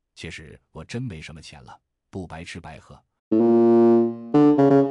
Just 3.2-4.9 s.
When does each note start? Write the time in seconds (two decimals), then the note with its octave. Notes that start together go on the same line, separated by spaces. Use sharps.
3.31 A2
3.40 A#2
4.34 D3
4.58 C#3
4.70 C#3